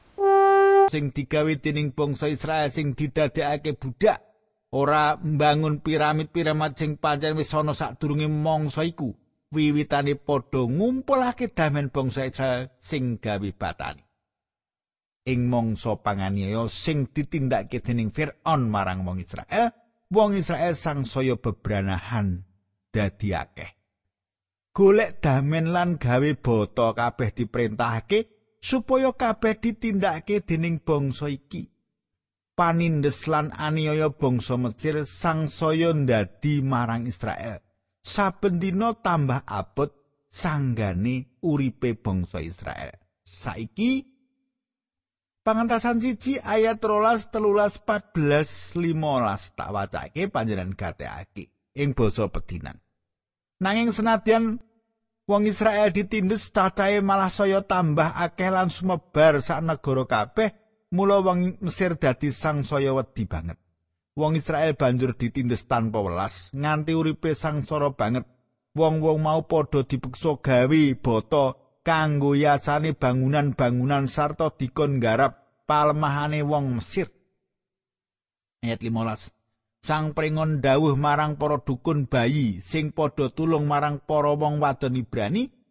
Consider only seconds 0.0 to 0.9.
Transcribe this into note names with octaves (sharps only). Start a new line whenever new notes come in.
G4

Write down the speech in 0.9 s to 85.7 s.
sing digawe dening bangsa Israel sing didadekake budak. Ora mbangun piramid-piramid sing pancen wis ana sadurunge mangsa iku wiwitane padha ngumpulake damen bangsa Israel sing gawe batani ing mangsa panganiaya sing ditindakake dening Firaun marang wong Israel wong Israel sangsaya bebranahan dadi akeh golek damen lan gawe boto kabeh diperintahake supaya kabeh ditindakake dening bangsa iki. Panindes lan aniaya bangsa Mesir sangsaya ndadi marang Israel. Saben dina tambah abot sanggane uripe bangsa Israel. Saiki pangentasan siji ayat rolas telulas 14 15 tak wacake panjenengan gateake ing basa pedinan. Nanging senadyan wong Israel ditindes cacahe malah saya tambah akeh lan sumebar sak negara kabeh mula wong Mesir dadi sang saya wedi banget wong Israel banjur ditindes tanpa welas. Nganti uripe sangsara banget wong-wong mau padha dipeksa gawe boto kanggo yasane bangunan-bangunan sarta dikon garap palemahane wong Mesir. Ayat 15 sang pringon dawuh marang para dukun bayi sing padha tulung marang para wong wadon Ibrani